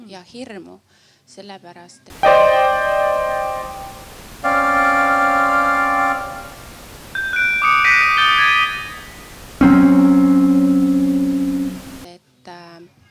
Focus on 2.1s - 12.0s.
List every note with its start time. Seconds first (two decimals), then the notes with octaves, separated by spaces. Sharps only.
2.23 C5 D5 D#5 G5
4.44 C4 C#4 D5 F5
7.15 G6
7.33 F#6 D7
7.62 D6 D#6 C#7
7.84 F#6 G6 A#6 B6 C#7 D#7
8.17 D#6 G6 A6 G7
8.38 G#6 A6 D#7
9.61 F#3 C4 C#4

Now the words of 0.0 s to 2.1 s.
ja hirmu sellepärast